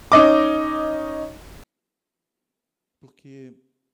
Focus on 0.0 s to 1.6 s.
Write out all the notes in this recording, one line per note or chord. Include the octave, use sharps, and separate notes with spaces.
C#4 D#4 D#5 D6